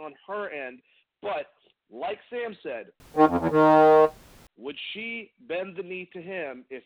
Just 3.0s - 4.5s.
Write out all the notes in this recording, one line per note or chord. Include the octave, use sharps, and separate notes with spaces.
D#3
F2
E2
D#3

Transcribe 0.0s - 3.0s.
on her end, but like Sam said,